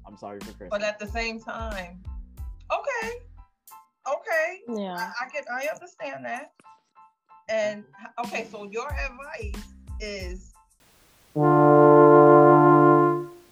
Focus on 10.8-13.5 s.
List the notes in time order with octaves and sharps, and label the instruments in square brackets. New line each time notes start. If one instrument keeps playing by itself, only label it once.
[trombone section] D3 [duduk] F4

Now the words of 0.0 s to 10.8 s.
I'm sorry for cursing. but at the same time, okay, okay, yeah. I, I can I understand that. And okay, so your advice is